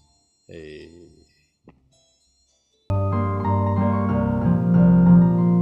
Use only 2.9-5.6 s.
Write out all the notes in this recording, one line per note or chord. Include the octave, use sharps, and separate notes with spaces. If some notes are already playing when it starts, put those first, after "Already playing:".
Already playing: G2 D#6
G3 A#3 C6
G2 A#5 C6
A#5
G3 A#3 C6
C#6
C2 F6
A#2 F3 F6
C2 F6
A#2 F3 A#5
A#5
C6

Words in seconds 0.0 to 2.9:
诶，